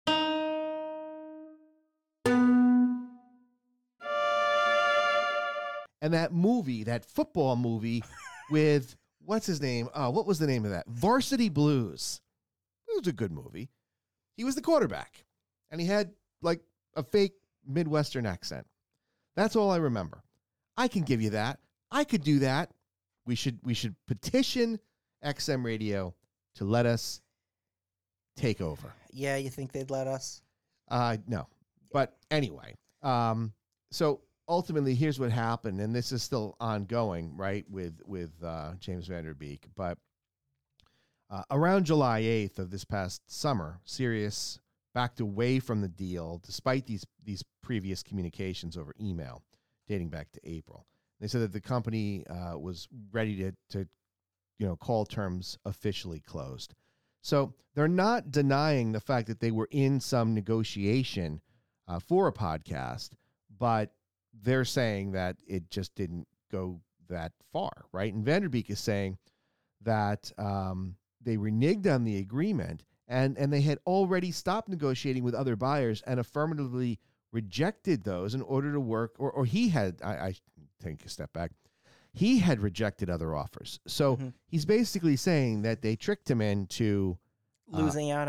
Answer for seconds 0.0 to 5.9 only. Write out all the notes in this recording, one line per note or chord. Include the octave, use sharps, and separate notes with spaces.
D#4
B3
D5 F5